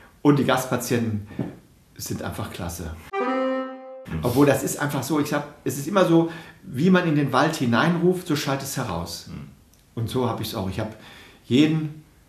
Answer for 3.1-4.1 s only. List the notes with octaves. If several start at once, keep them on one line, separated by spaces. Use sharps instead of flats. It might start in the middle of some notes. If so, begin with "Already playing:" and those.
G4
B3
C4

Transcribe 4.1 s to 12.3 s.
Obwohl das ist einfach so, ich hab, es ist immer so, wie man in den Wald hineinruft, so schallt es heraus. Und so habe ich es auch. Ich habe jeden